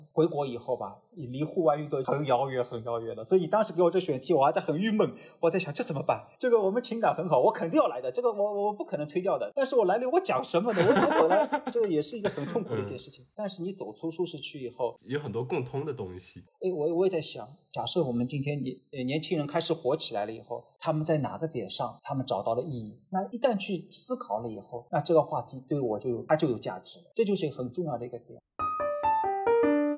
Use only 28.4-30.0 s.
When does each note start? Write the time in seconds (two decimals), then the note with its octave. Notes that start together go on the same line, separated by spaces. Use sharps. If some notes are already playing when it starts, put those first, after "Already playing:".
28.59 D#6
28.80 D5
29.03 A5
29.24 G4
29.47 A#4
29.63 D4